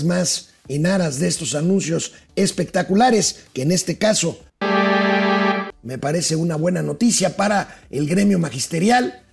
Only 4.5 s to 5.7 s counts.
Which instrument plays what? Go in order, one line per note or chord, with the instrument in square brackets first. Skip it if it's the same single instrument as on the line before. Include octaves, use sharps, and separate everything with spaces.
[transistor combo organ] G3 A3 G4 G#4 D5